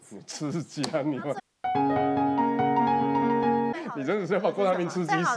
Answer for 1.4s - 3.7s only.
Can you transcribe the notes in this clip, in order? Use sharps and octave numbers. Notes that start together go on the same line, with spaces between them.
F#5
C#3 G#5
D#5
C#3 F#5
C#3 G#5
A#3 A#5
C#3 F#5
A#3 A#5
G#5
C#3
A#5
A#3
A#5
A#3 G#5